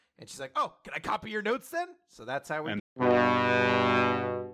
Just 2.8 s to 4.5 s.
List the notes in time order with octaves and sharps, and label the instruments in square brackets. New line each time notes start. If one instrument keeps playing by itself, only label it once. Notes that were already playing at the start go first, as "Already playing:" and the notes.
[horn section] G2 B2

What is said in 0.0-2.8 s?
And she's like, "Oh, can I copy your notes then?" So that's how we and